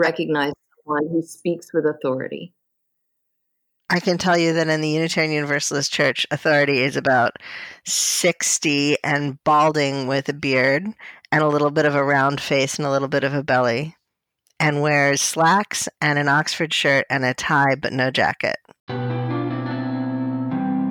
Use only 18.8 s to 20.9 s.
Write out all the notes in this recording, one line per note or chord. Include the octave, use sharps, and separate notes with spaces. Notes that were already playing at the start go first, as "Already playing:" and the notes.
B2 B3 G4 B4
E4 G4
D4 F4
C4 E4
D4
C4 E4
E3 G3 C4